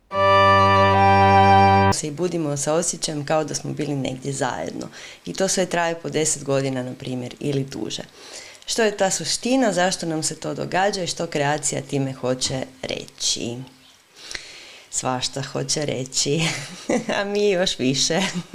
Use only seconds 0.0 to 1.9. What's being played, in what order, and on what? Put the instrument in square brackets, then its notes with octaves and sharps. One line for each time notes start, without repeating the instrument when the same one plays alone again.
[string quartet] G2 G3 D5
G5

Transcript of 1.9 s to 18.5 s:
se i budimo sa osjećajem kao da smo bili negdje zajedno. I to sve traje po deset godina, na primjer, ili duže. Što je ta suština, zašto nam se to događa i što kreacija time hoće reći? Svašta hoće reći, a mi još više